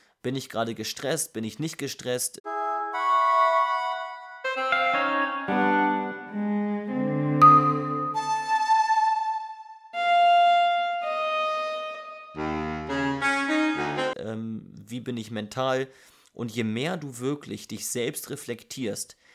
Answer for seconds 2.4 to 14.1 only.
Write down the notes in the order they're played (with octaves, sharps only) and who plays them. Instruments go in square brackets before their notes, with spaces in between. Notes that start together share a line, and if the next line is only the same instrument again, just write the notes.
[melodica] E4 G#4
[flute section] E5 C#6 [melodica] F#5 B5
[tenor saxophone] C5
C4
[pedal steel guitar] F5
C#4 D#4 C#5
[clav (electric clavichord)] G3 B3 [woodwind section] D4 F#5
[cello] G#3
D3 C4
[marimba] D#6
[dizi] A5
[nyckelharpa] F5
D#5
[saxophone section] D#2
C#3
C#4
D#4
D2
C4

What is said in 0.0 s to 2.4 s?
Bin ich gerade gestresst? Bin ich nicht gestresst?